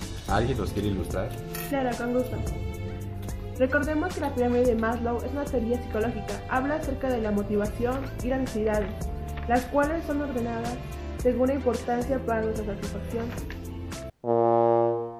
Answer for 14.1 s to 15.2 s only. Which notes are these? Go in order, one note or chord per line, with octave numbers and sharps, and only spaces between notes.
A#2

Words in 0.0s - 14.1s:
¿Alguien nos quiere ilustrar? Claro, con gusto. Recordemos que la pirámide de Maslow es una teoría psicológica. Habla acerca de la motivación y las necesidades, las cuales son ordenadas según la importancia para nuestra satisfacción.